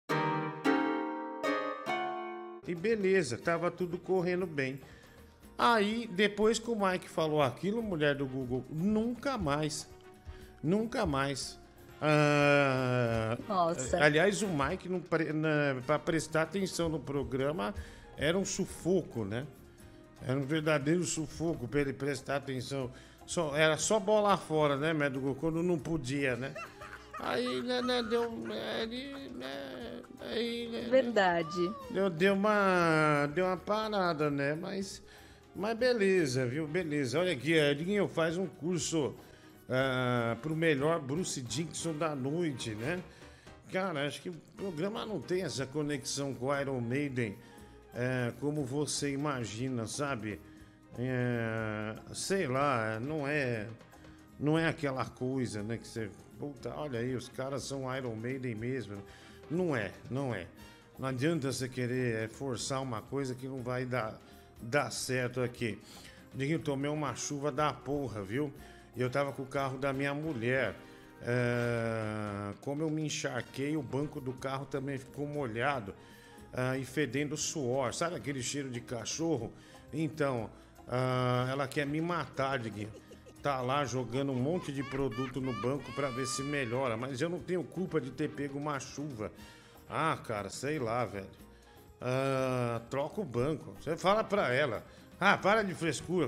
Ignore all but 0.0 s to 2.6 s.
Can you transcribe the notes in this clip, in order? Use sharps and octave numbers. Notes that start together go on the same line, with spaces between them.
D3 D#3 G3 A#3 A#4 B4
A#3 C#4 D#4 G4 A4 C5
D4 G#4 C5 C#5 D#5
A3 F4 F#5